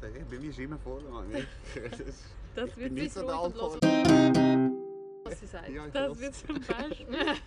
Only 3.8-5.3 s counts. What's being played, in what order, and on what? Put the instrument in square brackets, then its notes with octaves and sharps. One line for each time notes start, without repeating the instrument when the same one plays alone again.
[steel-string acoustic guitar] C4 D#4
F4
C3 D#4
C3 D#4